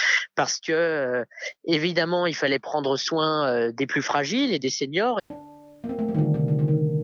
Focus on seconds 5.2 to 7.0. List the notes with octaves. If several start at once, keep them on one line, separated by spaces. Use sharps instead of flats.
D4
A#3
C4
A3
G3
D#3
D3
C3
D3
D3
D#3